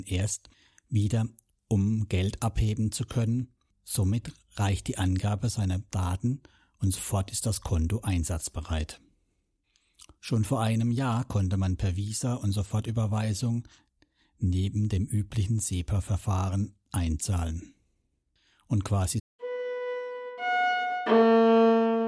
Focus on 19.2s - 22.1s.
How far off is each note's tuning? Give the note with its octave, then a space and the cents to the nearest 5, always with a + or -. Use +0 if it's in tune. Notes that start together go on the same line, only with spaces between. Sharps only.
B4 +5
F#5 -30
A#3 -45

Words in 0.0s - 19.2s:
erst wieder, um Geld abheben zu können. Somit reicht die Angabe seiner Daten und sofort ist das Konto einsatzbereit. Schon vor einem Jahr konnte man per Visa und Sofortüberweisung neben dem üblichen SEPA-Verfahren einzahlen und quasi